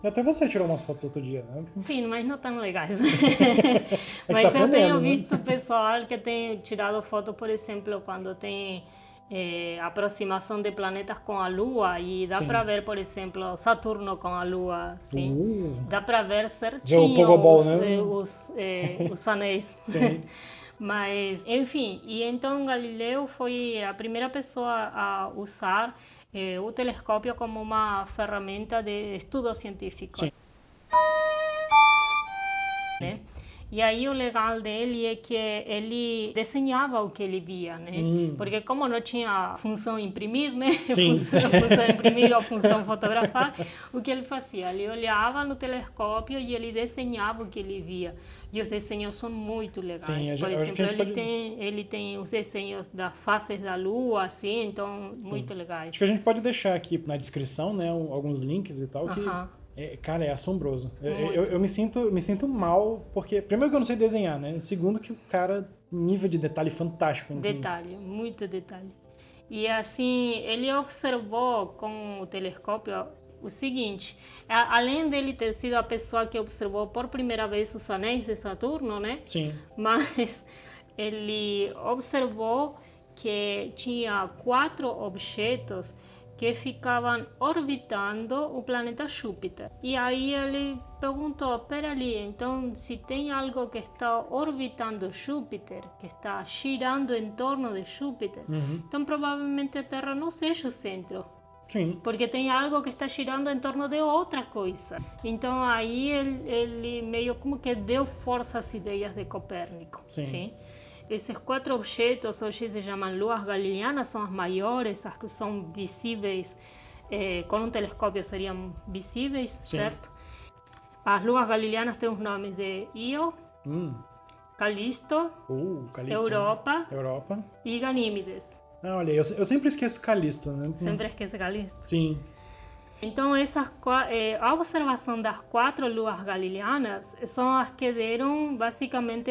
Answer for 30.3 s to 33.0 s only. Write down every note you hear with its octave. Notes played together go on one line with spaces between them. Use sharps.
D#5 B5
A5 D6
G5